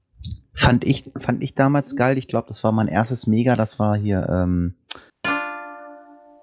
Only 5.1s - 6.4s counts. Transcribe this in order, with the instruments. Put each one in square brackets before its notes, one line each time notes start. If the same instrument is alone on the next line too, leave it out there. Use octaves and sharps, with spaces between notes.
[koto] D4 F4